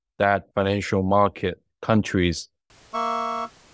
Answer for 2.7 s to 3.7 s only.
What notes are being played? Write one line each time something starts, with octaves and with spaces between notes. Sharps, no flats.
A#3 E5 C#6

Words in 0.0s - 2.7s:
that financial market countries